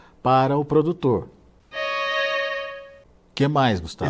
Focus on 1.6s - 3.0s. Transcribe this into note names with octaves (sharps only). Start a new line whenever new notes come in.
C#5 D#5